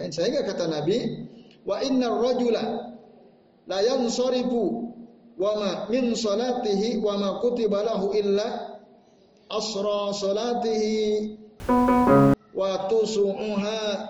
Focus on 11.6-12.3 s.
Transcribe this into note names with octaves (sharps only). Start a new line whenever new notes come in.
B3
B3
C#3 G#3 C#4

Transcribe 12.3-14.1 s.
wa tusu'uha